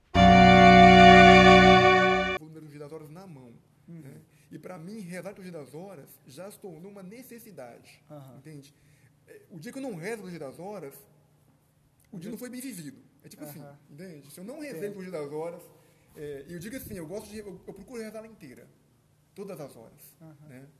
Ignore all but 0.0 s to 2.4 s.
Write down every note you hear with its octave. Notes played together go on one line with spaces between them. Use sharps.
B1 F#2 F#4 D5 F5